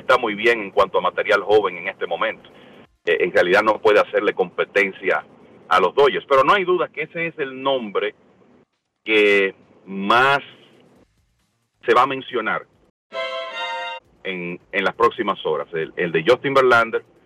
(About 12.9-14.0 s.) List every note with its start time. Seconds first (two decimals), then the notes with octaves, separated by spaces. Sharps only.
13.12 C5 C#5 E5 C6
13.51 C5 D#5 F5 A#5